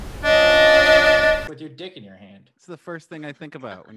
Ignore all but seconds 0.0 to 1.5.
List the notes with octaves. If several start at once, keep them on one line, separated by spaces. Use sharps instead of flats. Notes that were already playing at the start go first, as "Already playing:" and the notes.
F3 C#4 D4 C#5 D#5